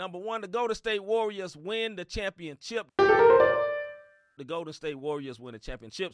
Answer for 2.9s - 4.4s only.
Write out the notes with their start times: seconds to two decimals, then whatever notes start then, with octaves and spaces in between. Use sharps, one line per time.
2.99 G4
3.09 A4
3.19 A#4
3.30 C5
3.40 D5